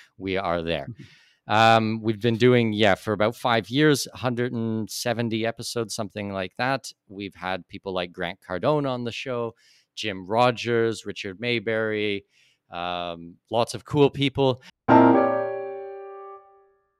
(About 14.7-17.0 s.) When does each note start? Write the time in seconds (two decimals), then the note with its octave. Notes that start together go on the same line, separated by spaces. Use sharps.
14.88 A#2 C4 E4 A#4 D#5 A5
15.13 G4 C#5 D5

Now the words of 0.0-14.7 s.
we are there. Um, we've been doing, yeah, for about five years, 170 episodes, something like that. We've had people like Grant Cardone on the show, Jim Rogers, Richard Maybury, um, lots of cool people.